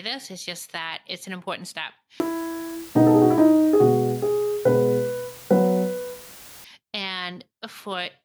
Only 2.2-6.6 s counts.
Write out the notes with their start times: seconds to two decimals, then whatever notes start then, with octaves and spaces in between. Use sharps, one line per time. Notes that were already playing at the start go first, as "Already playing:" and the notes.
Already playing: E4
2.95 B2 G#3 B3 D#4
3.07 A4
3.15 G#4
3.22 F#4
3.30 E4
3.38 D#4
3.73 G#4
3.80 B2 G#3 B3 F#4
4.22 G#4
4.65 B2 G#3 B3 B4
5.51 F#3 B3 B4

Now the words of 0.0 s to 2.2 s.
this. It's just that it's an important step.